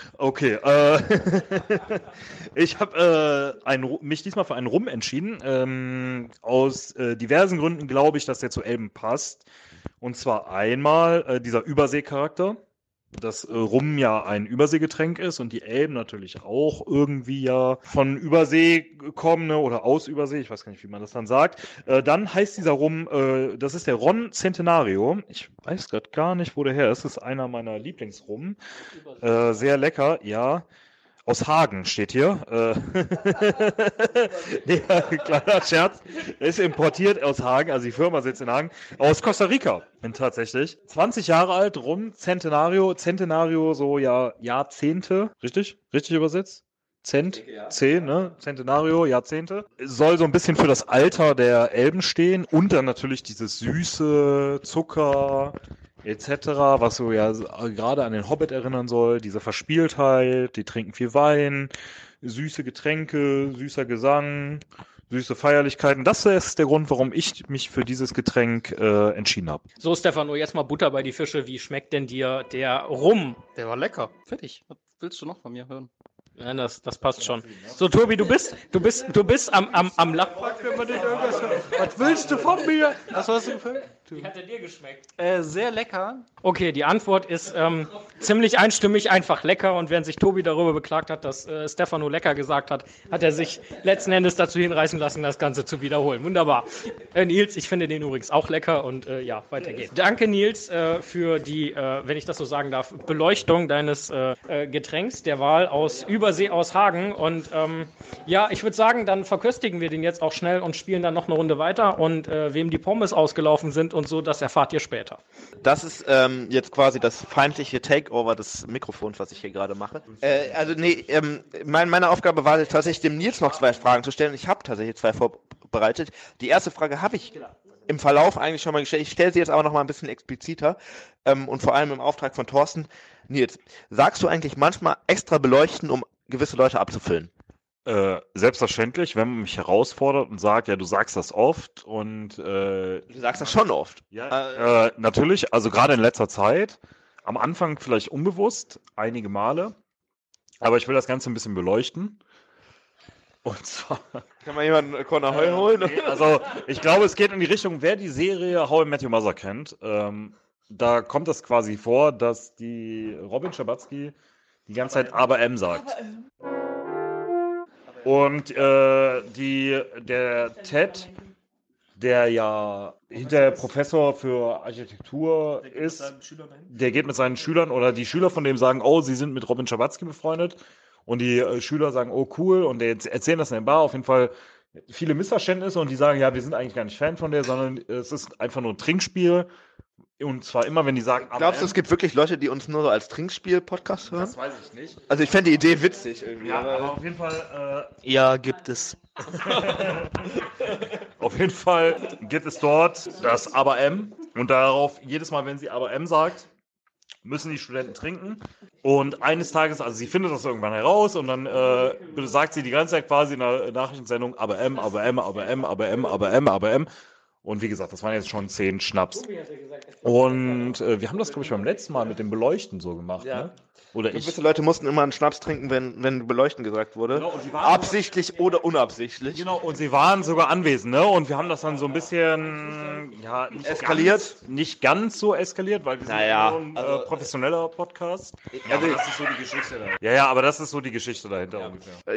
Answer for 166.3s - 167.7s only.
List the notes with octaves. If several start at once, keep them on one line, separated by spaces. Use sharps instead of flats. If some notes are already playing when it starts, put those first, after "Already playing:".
F2 C3 C#4 B4
D#3 F4 G4 A4
F4